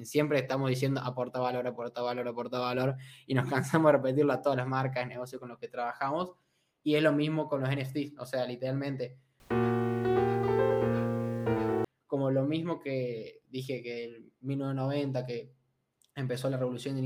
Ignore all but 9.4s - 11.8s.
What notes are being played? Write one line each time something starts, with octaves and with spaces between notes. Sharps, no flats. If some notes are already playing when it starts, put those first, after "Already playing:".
A#2 F#4
F#4
A#2 G4
G4
A4
C5
C5
A#2
A2 A#4
A4
F#4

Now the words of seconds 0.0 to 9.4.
siempre estamos diciendo aporta valor, aporta valor, aporta valor, y nos cansamos de repetirlo a todas las marcas, negocios con los que trabajamos, y es lo mismo con los NFTs, o sea, literalmente,